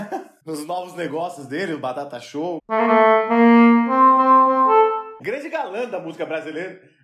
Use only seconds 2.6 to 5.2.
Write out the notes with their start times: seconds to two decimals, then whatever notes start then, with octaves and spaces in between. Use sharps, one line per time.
2.70 A3
2.79 A#3
2.87 A3
3.30 A#3
3.89 C4
4.18 C4
4.48 C4
4.67 A4